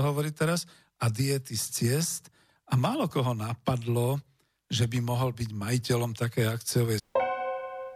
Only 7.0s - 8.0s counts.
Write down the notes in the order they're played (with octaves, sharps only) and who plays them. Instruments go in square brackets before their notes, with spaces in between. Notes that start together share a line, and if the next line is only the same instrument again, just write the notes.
[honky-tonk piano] C5 F#5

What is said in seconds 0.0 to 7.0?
hovoriť teraz, a diety z ciest a málo koho napadlo, že by mohol byť majiteľom takej akciovej